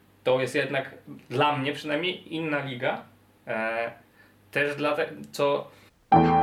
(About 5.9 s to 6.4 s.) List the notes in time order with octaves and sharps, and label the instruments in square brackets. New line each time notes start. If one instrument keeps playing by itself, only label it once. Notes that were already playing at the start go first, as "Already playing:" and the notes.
[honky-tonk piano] E2 E3 A3 G5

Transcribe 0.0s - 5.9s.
to jest jednak dla mnie przynajmniej inna liga. E, też dlatego, co,